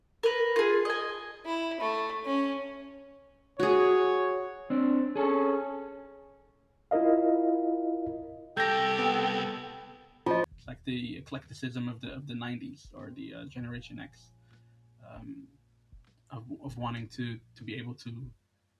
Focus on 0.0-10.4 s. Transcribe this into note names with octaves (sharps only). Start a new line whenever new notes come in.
A#4 B4
F4 G#4
D#5 G#5
E4
A3
C#4
F#4 G#4 C#5
C4 D4
C#4 G#4 A4
E4 F4 A#4 D#5 F5
C2 G4 A4 G5 G6 A#6
B3
F3 F4 D#5